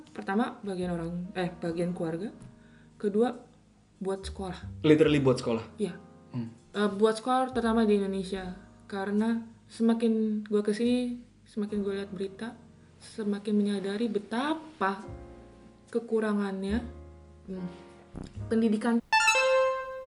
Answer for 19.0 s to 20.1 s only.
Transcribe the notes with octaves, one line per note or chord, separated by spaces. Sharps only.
A5
F6
E6
C5